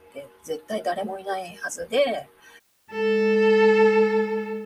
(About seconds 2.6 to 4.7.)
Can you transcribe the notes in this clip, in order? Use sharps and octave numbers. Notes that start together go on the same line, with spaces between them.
G#3 A4